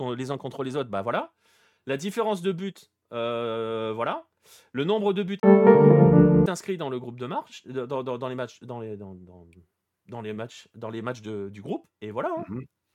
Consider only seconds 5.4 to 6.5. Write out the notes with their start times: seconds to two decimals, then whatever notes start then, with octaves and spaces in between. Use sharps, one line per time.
5.43 G3 A3 A4
5.67 A#3 A#4
5.74 D3
5.90 F3 F4
6.06 D2
6.13 D4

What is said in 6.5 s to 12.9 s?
inscrits dans le groupe de marche, dans, dans, les matchs, dans les, dans, dans les matchs, dans les matchs de, du groupe, et voilà. Hein. Mhm.